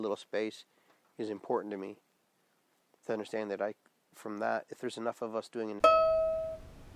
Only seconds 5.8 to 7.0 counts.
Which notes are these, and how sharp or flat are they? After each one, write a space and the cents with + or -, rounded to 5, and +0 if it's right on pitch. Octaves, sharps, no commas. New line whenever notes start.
E5 -40